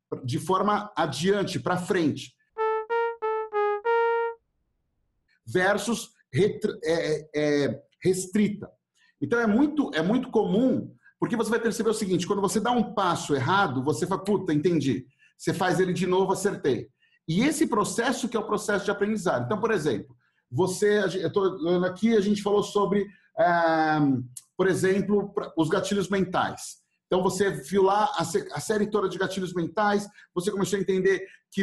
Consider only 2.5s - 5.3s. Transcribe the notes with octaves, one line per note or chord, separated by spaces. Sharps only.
A4
A#4
A4
G#4
A#4